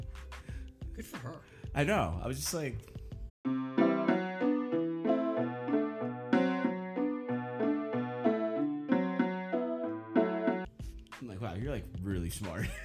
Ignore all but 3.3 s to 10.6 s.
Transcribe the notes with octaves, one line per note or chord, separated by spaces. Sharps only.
C3
E3 G3 C4 E4
F#3
B3 D4
E3
A3 C4 E4
B2
D4
A3
B2
F#3 C4
F#3
B3 D4
B2
A3 D4
B2
A3 E4
D3
F#3 C4
F#3
B3 E4
A2
F#3 A3 E4
F#3